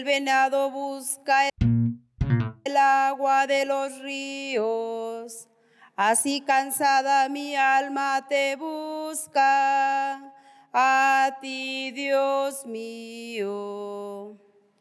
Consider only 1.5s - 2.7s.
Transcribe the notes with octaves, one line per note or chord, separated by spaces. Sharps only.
A#2
C#3
A#2
A2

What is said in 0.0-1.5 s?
venado busca